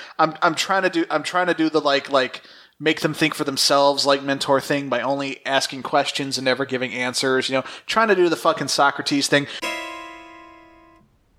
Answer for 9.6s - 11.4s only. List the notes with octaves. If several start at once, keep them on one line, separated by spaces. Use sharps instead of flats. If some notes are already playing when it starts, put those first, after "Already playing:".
E4 F4 C5 C#5 D#5 E5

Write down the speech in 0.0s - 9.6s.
I'm I'm trying to do I'm trying to do the like like make them think for themselves like mentor thing by only asking questions and never giving answers, you know, trying to do the fucking Socrates thing.